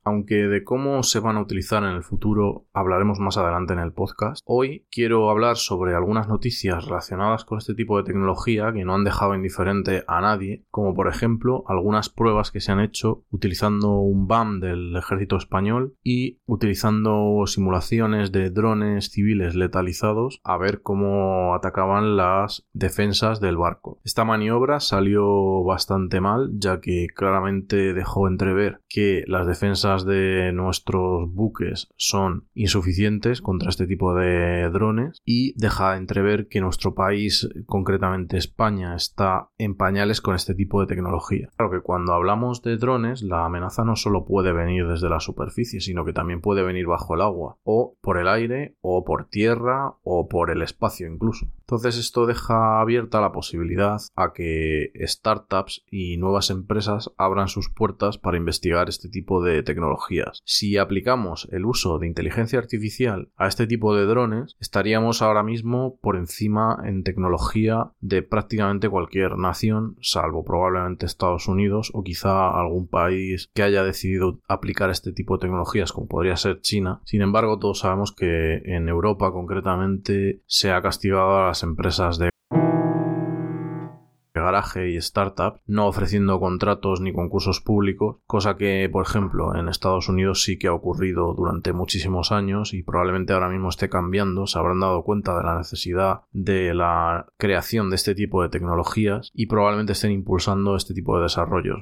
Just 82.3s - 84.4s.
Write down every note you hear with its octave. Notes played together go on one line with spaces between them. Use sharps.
B2 D#3 E3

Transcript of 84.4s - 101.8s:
garaje y startup, no ofreciendo contratos ni concursos públicos, cosa que, por ejemplo, en Estados Unidos sí que ha ocurrido durante muchísimos años y probablemente ahora mismo esté cambiando, se habrán dado cuenta de la necesidad de la creación de este tipo de tecnologías y probablemente estén impulsando este tipo de desarrollos.